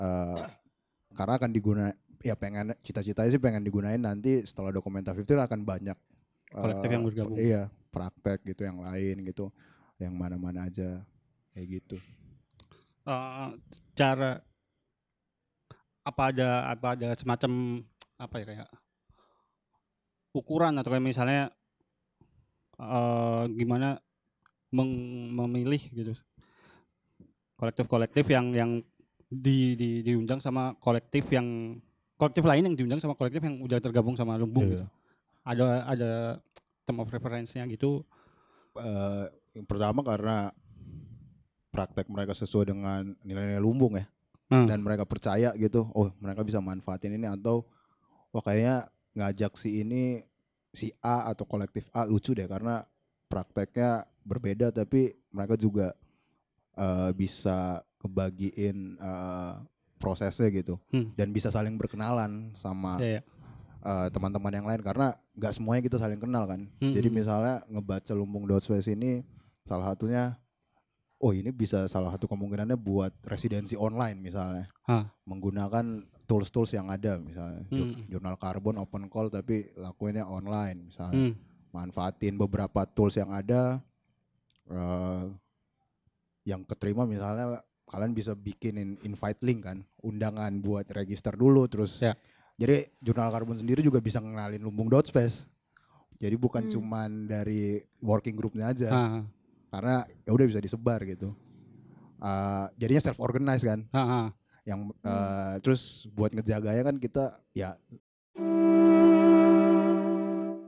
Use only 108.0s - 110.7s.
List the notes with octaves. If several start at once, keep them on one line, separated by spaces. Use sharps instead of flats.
G3 E4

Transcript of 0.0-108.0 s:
eh, karena akan diguna ya pengen cita-citanya sih pengen digunain nanti setelah dokumenta 15 akan banyak Kolektif yang bergabung. Iya, praktek gitu yang lain gitu. Yang mana-mana aja kayak gitu. Eh, cara apa ada apa ada semacam apa ya kayak ukuran atau kayak misalnya eh gimana meng- memilih gitu kolektif-kolektif yang yang di, di diundang sama kolektif yang kolektif lain yang diundang sama kolektif yang udah tergabung sama lumbung Iya. gitu ada ada term of reference-nya gitu Eh, yang pertama karena praktek mereka sesuai dengan nilai-nilai lumbung ya. Hmm. Dan mereka percaya gitu, oh mereka bisa manfaatin ini atau wah kayaknya ngajak si ini si A atau kolektif A lucu deh karena prakteknya berbeda tapi mereka juga eh, bisa kebagiin eh, prosesnya gitu Hmm. dan bisa saling berkenalan sama eh, teman-teman yang lain karena nggak semuanya kita saling kenal kan. Hmm, Jadi misalnya ngebaca lumbung dot space ini salah satunya oh ini bisa salah satu kemungkinannya buat residensi online misalnya. Hah. Menggunakan tools-tools yang ada misalnya Hmm. jurnal karbon open call tapi lakuinnya online misalnya. Hmm. Manfaatin beberapa tools yang ada eh, yang keterima misalnya kalian bisa bikinin invite link kan, undangan buat register dulu terus. Ya. Jadi jurnal karbon sendiri juga bisa ngenalin lumbung dot space. Jadi bukan Hmm. cuman dari working groupnya aja, Ah, karena ya udah bisa disebar gitu. Eh, jadinya self organize kan, ah, ah. yang eh, terus buat ngejaganya kan kita ya